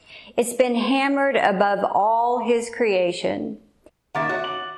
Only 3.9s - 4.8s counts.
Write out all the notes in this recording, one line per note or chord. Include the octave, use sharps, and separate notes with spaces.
D#3 A#3 E5 F#5 D6 A6
F#4 C#5
D6 F#7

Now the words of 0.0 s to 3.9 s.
It's been hammered above all his creation.